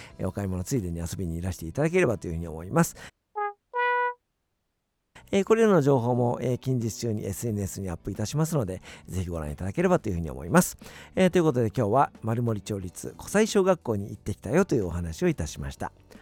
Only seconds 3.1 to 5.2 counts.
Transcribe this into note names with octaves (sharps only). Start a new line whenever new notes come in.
G#4
B4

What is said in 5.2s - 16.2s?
えこれらの情報も、え近日中に SNS にアップいたしますので、ぜひご覧いただければというふうに思います。えということで今日は丸森町立湖西小学校に行ってきたよというお話をいたしました。